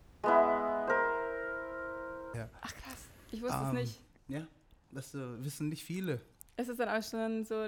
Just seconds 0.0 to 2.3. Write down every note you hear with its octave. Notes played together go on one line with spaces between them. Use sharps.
G#3 B3 E4
A#4 C5